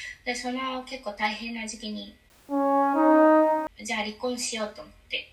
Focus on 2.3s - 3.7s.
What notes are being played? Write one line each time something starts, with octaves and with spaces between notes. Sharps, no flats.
C#4
D#4